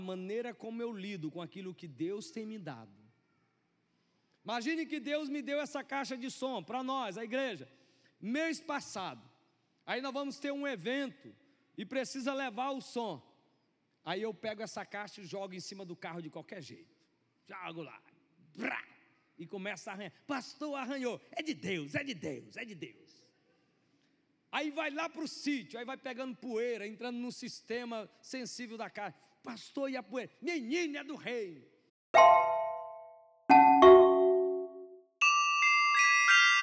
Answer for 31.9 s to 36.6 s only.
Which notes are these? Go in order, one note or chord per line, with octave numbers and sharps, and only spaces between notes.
B4 E5 F5 G5 A5 C6
C#4 F#5 A5
F#4 E5 C#6
D6 E7 F7
C7
G#6 B6 D#7
F6 G6 B6 C7 F7